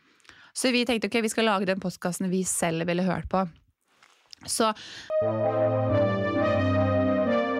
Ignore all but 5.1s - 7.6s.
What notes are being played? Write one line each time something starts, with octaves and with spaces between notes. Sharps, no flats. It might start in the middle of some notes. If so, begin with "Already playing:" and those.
Already playing: D#5
A2
C4
A2
G2 D5
D5
G2
D5
C4
D#5
G2 D#5
C4
C4
A#3 D5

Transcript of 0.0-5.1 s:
Så vi tenkte ok, vi skal lage den postkassen vi selv ville hørt på. Så